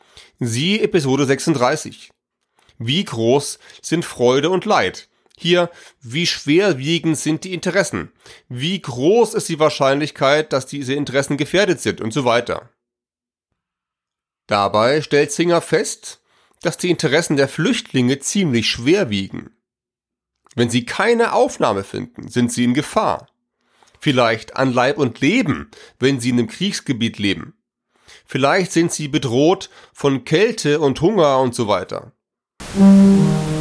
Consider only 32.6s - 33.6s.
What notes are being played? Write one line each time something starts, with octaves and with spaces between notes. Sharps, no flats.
G3
D#3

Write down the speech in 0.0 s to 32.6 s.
Siehe Episode 36. Wie groß sind Freude und Leid? Hier, wie schwerwiegend sind die Interessen? Wie groß ist die Wahrscheinlichkeit, dass diese Interessen gefährdet sind und so weiter? Dabei stellt Singer fest, dass die Interessen der Flüchtlinge ziemlich schwer wiegen. Wenn sie keine Aufnahme finden, sind sie in Gefahr. Vielleicht an Leib und Leben, wenn sie in einem Kriegsgebiet leben. Vielleicht sind sie bedroht von Kälte und Hunger und so weiter.